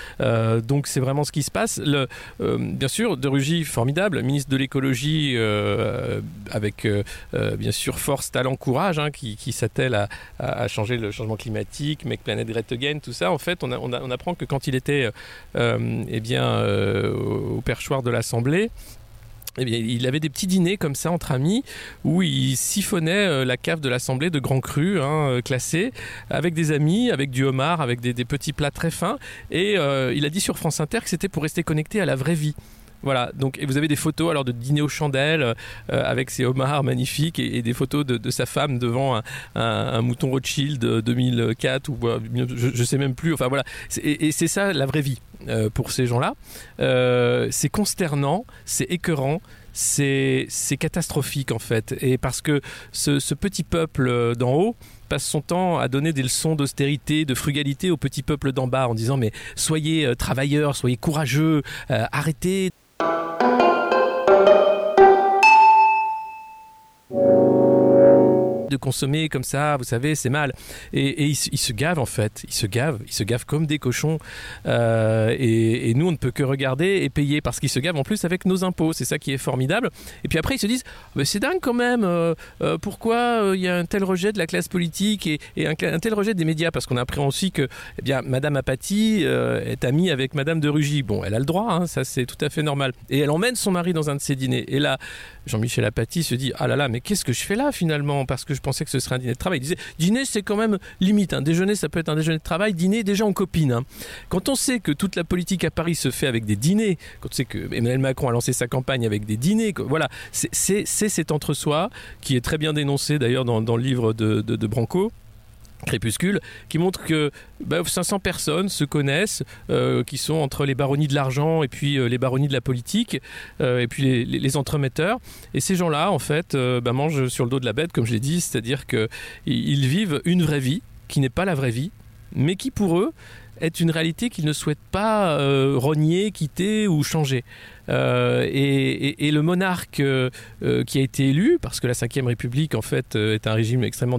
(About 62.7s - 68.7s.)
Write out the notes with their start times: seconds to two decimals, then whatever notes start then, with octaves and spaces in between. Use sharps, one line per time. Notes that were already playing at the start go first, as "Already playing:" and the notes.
63.00 E3
63.40 B3
63.60 F4
63.92 C5
64.27 G3
64.47 D#5
64.98 G4
65.43 A5
67.13 G#2 C3 A#3 F#4 C#5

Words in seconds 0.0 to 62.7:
Euh, donc c'est vraiment ce qui se passe. Euh, bien De Rugy, formidable, ministre de l'écologie euh, avec euh, euh, bien sûr force, talent, courage, hein, qui, s'attelle à, changer le changement climatique, Make Planet Great tout ça. En fait, on, apprend que quand il était eh bien, au perchoir de l'Assemblée, eh bien, il avait des petits dîners comme ça entre amis où il siphonnait la cave de l'Assemblée de grands crus hein, avec des amis, avec du homard, avec des, petits plats très fins. Et il a dit sur France Inter que c'était pour rester connecté à la vraie vie. Voilà, donc et vous avez des photos alors de dîner aux chandelles euh, avec ses homards magnifiques et, des photos de, sa femme devant un, mouton Rothschild de 2004 ou euh, je, je sais même plus. Enfin voilà, et, c'est ça la vraie vie euh, pour ces gens-là. C'est consternant, c'est écœurant, c'est catastrophique en fait. Et parce que ce, petit peuple d'en haut passe son temps à donner des leçons d'austérité, de frugalité au petit peuple d'en bas en disant mais soyez euh, travailleurs, soyez courageux, euh, arrêtez